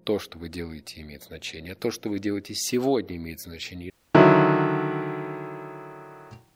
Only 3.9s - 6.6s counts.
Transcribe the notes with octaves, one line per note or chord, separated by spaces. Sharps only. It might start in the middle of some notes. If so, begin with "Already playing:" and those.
D3 D#3 F#3 E4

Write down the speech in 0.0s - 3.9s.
То, что вы делаете, имеет значение. То, что вы делаете сегодня, имеет значение.